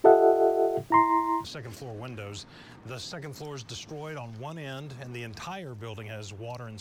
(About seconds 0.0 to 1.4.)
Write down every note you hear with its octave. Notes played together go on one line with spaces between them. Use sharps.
F4 G4 A4 D#5 E5 F#5
E4 A#5 C6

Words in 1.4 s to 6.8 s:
second floor windows. The second floor is destroyed on one end, and the entire building has water and